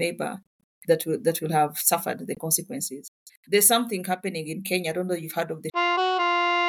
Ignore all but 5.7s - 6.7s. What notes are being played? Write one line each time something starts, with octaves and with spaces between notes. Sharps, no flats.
F4
F#4
F4